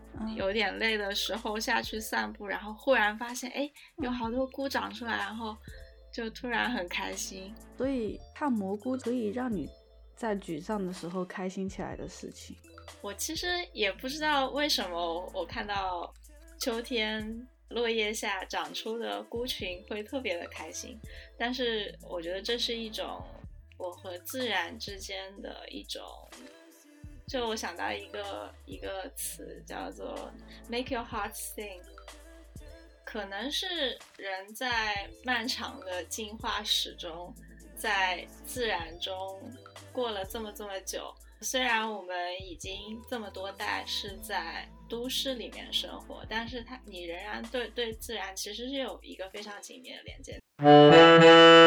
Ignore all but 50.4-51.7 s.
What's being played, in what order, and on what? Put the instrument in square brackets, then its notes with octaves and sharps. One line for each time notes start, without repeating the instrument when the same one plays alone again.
[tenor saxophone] D3
E3
E3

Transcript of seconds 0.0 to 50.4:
有点累的时候下去散步，然后忽然发现，哎，有好多菇长出来，然后。就突然很开心，所以看蘑菇可以让你在沮丧的时候开心起来的事情。我其实也不知道为什么，我看到秋天落叶下长出的菇群会特别的开心。但是我觉得这是一种我和自然之间的一种，就我想到一个一个词叫做 “make your heart sing”。可能是人在漫长的进化史中，在自然中过了这么这么久。虽然我们已经这么多代是在都市里面生活，但是它你仍然对对自然其实是有一个非常紧密的连接。